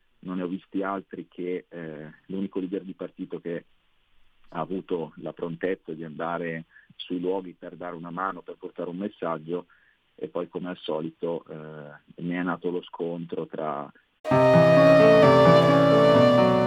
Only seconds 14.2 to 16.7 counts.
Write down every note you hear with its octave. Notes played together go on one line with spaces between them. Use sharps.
C3 D#5
E3
C#4
A3
C3 D5
E3
C#4 D5
A3
B2
F#3